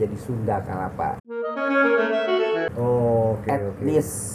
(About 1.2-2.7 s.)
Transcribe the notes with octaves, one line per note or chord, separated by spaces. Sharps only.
A#3
D#5
C#4
C#4
A#3
A3
E5
F#4
A4
E3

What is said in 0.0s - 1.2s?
jadi Sunda Kalapa